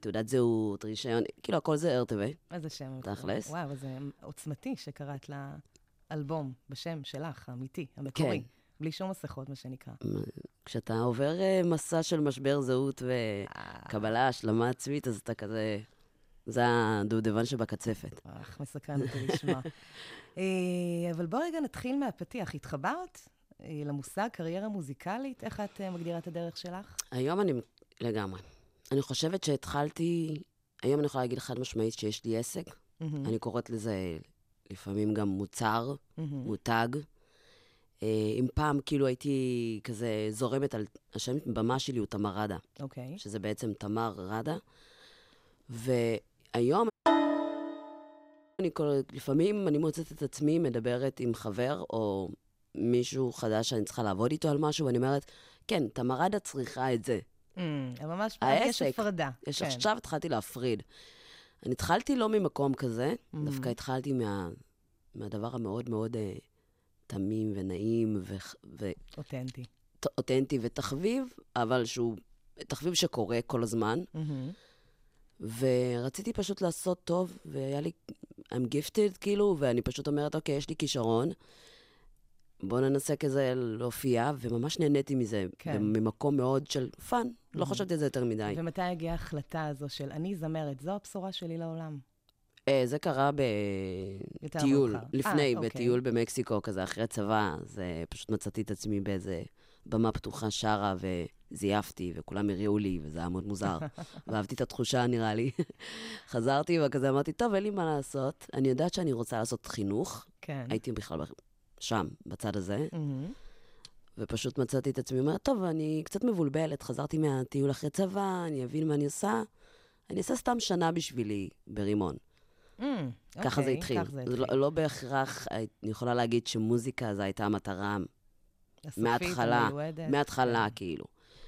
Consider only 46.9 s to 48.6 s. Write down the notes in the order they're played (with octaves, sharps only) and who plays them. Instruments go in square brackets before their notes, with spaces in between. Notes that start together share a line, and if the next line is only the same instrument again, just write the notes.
[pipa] D4 A4 D#5 [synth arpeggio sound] E4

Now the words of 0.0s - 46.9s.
תעודת זהות, רישיון, כאילו הכל זה ארטבה. איזה שם. תכלס. וואו, זה עוצמתי שקראת לאלבום בשם שלך, האמיתי, המקורי. כן. בלי שום מסכות, מה שנקרא. כשאתה עובר אה, מסע של משבר זהות וקבלה, השלמה עצמית, אז אתה כזה... זה הדובדבן שבקצפת. אך, מסקרן אותי לשמוע. אה, אבל בוא רגע נתחיל מהפתיח. התחברת אה, למושג קריירה מוזיקלית? איך את אה, מגדירה את הדרך שלך? היום אני... לגמרי. אני חושבת שהתחלתי... היום אני יכולה להגיד חד משמעית שיש לי עסק. אני קוראת לזה לפעמים גם מוצר, מותג. אה, אם פעם כאילו הייתי כזה זורמת על... השם במה שלי הוא תמר רדה, אוקיי. שזה בעצם תמר רדה. והיום